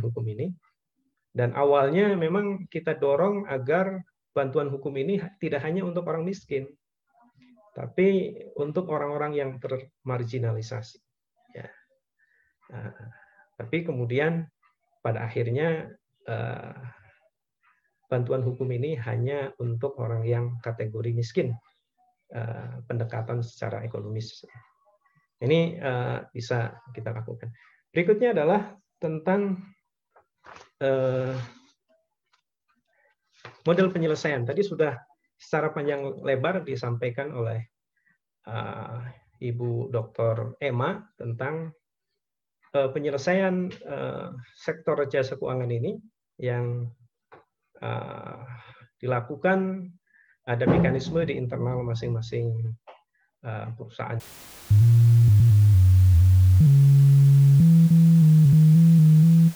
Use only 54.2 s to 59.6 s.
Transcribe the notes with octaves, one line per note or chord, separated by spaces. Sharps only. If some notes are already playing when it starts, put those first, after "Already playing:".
G#2
A#2
G#2
A#2
G#2
F#2
E2
F#2
D#3
C#3
E3
E3
D#3
C#3
D#3
E3
D#3
E3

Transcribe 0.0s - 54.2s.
hukum ini dan awalnya memang kita dorong agar bantuan hukum ini tidak hanya untuk orang miskin, tapi untuk orang-orang yang termarginalisasi. Ya. Nah, tapi kemudian pada akhirnya uh, bantuan hukum ini hanya untuk orang yang kategori miskin, uh, pendekatan secara ekonomis. Ini uh, bisa kita lakukan. Berikutnya adalah tentang Eh, model penyelesaian tadi sudah secara panjang lebar disampaikan oleh uh, Ibu Dr. Emma tentang uh, penyelesaian uh, sektor jasa keuangan ini yang uh, dilakukan ada mekanisme di internal masing-masing uh, perusahaan